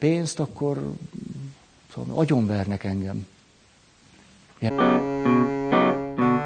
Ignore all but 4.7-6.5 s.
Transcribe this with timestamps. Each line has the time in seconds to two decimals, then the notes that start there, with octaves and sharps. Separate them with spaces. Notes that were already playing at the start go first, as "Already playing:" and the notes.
Already playing: C#3
4.78 F#3 B3 D#4 G4
5.25 B2
5.72 F#3 B3 D#4 G4
6.18 B2 D3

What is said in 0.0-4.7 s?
pénzt, akkor szóval agyonvernek engem. Ugye,